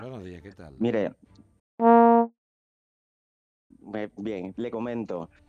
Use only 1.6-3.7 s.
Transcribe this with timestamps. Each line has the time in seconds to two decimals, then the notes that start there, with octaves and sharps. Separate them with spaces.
1.82 A#3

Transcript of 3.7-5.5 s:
bien, le comento.